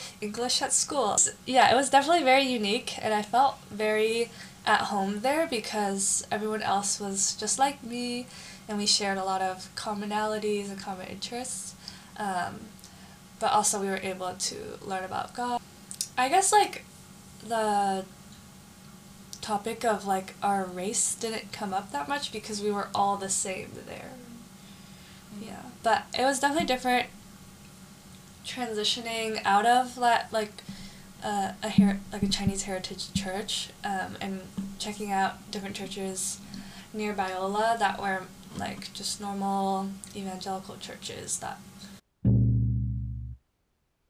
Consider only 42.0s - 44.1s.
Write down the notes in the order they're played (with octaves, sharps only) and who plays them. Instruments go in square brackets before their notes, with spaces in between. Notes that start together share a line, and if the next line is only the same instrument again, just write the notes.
[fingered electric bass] C2 A#2 G3 C4